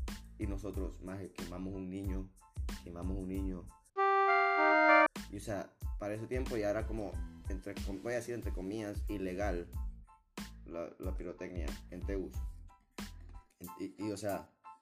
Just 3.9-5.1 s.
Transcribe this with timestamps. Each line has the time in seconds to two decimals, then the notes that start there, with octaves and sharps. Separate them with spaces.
3.97 G4
4.28 F5
4.58 D#4
4.88 D5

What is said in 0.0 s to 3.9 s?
Y nosotros, más quemamos un niño, quemamos un niño.